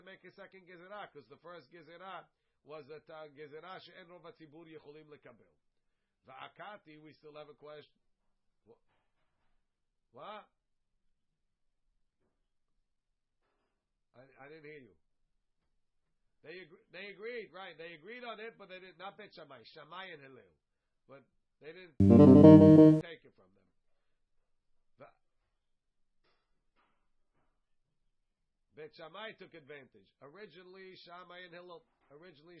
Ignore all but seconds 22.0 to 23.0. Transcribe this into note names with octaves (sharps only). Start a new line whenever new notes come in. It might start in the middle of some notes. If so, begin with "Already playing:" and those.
Already playing: G2
A#2
D3
C3
D3
D#3
D#3
D#3